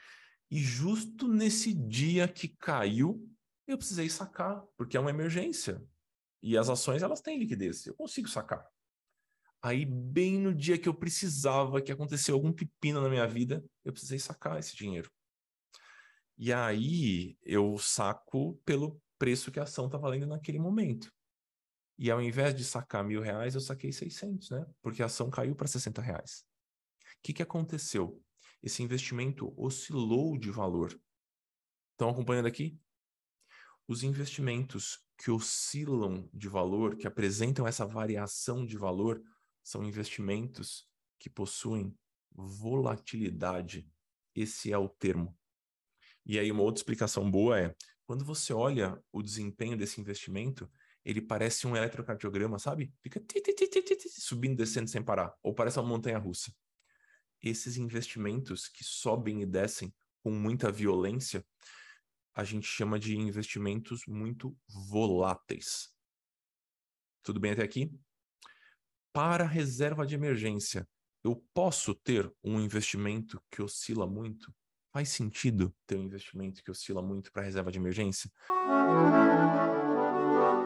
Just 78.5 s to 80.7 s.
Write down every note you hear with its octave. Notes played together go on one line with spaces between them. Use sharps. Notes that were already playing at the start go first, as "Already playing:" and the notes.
Already playing: F#4
A3 C#4
E3 F#4
E4
D4
A3 C#4 E4
E3 D4
D4
A3 C#4 D4
E4
D3 E4
D4
G3 B3
D4
D3 F#4
D4
G3 B3 G4
F#4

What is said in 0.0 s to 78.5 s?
E justo nesse dia que caiu, eu precisei sacar, porque é uma emergência. E as ações elas têm liquidez, eu consigo sacar. Aí, bem no dia que eu precisava, que aconteceu algum pepino na minha vida, eu precisei sacar esse dinheiro. E aí eu saco pelo preço que a ação está valendo naquele momento. E ao invés de sacar mil reais, eu saquei 600, né? Porque a ação caiu para 60 reais. O que, que aconteceu? Esse investimento oscilou de valor. Estão acompanhando aqui? Os investimentos que oscilam de valor, que apresentam essa variação de valor, são investimentos que possuem volatilidade. Esse é o termo. E aí, uma outra explicação boa é: quando você olha o desempenho desse investimento, ele parece um eletrocardiograma, sabe? Fica subindo e descendo sem parar, ou parece uma montanha russa. Esses investimentos que sobem e descem com muita violência, a gente chama de investimentos muito voláteis. Tudo bem até aqui? Para reserva de emergência, eu posso ter um investimento que oscila muito? Faz sentido ter um investimento que oscila muito para reserva de emergência?